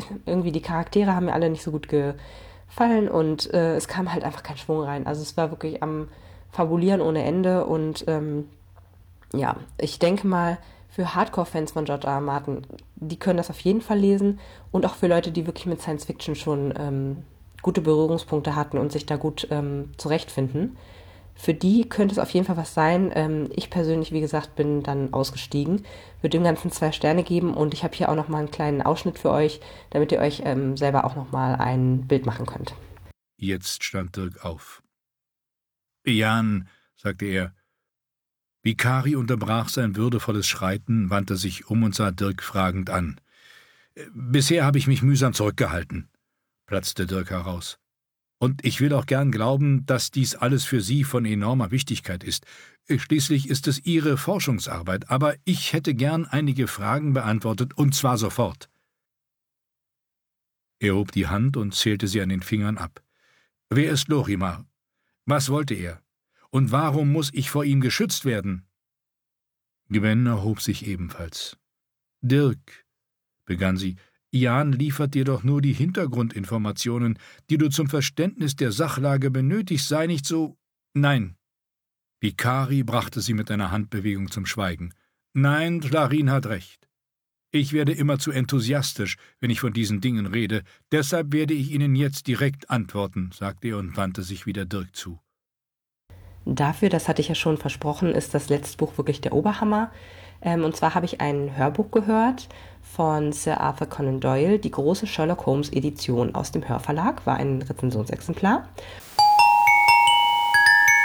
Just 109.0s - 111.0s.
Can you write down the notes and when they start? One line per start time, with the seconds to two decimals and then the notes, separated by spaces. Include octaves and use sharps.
109.19 G#5
109.39 A#5
109.67 C#7
109.88 A#5
110.07 F#7
110.54 G#6
110.66 A6
110.88 C#7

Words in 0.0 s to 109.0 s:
irgendwie die Charaktere haben mir alle nicht so gut gefallen und äh, es kam halt einfach kein Schwung rein. Also es war wirklich am Fabulieren ohne Ende und ähm, ja, ich denke mal, für Hardcore-Fans von George R. R. Martin, die können das auf jeden Fall lesen und auch für Leute, die wirklich mit Science Fiction schon ähm, gute Berührungspunkte hatten und sich da gut ähm, zurechtfinden für die könnte es auf jeden Fall was sein. Ähm, ich persönlich, wie gesagt, bin dann ausgestiegen, würde dem Ganzen zwei Sterne geben und ich habe hier auch noch mal einen kleinen Ausschnitt für euch, damit ihr euch ähm, selber auch noch mal ein Bild machen könnt. Jetzt stand Dirk auf. Jan, sagte er. Vikari unterbrach sein würdevolles Schreiten, wandte sich um und sah Dirk fragend an. Bisher habe ich mich mühsam zurückgehalten, platzte Dirk heraus. Und ich will auch gern glauben, dass dies alles für Sie von enormer Wichtigkeit ist. Schließlich ist es Ihre Forschungsarbeit, aber ich hätte gern einige Fragen beantwortet, und zwar sofort. Er hob die Hand und zählte sie an den Fingern ab. Wer ist Lorimar? Was wollte er? Und warum muss ich vor ihm geschützt werden? Gwen erhob sich ebenfalls. Dirk, begann sie, Jan liefert dir doch nur die Hintergrundinformationen, die du zum Verständnis der Sachlage benötigst, sei nicht so. Nein. Picari brachte sie mit einer Handbewegung zum Schweigen. Nein, Clarin hat recht. Ich werde immer zu enthusiastisch, wenn ich von diesen Dingen rede, deshalb werde ich Ihnen jetzt direkt antworten, sagte er und wandte sich wieder Dirk zu. Dafür, das hatte ich ja schon versprochen, ist das letzte Buch wirklich der Oberhammer. Ähm, und zwar habe ich ein Hörbuch gehört von Sir Arthur Conan Doyle, die große Sherlock Holmes Edition aus dem Hörverlag, war ein Rezensionsexemplar.